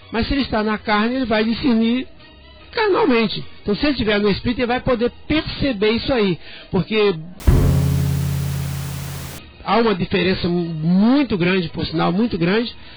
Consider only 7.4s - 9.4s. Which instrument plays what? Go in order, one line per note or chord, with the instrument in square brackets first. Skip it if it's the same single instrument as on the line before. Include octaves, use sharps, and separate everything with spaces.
[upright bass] F2 C#3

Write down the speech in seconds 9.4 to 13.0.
há uma diferença muito grande, por sinal, muito grande,